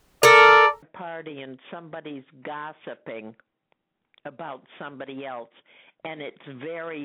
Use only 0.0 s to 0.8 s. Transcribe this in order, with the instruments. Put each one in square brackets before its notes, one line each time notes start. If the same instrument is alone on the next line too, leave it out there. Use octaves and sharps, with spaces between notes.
[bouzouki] A4 A#4 [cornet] D5